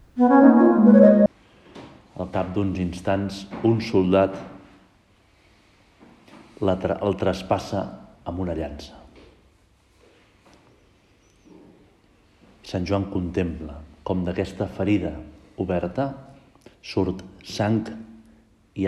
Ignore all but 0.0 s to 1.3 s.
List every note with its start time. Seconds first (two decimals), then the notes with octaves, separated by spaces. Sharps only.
0.18 B3
0.29 C#4
0.42 A#3 D#4
0.59 F4
0.77 G#3
0.85 B4
0.93 C#5
1.02 D#5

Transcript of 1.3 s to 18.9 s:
al cap d'uns instants, un soldat la el traspassa amb una llança. Sant Joan contempla com d'aquesta ferida oberta surt sang i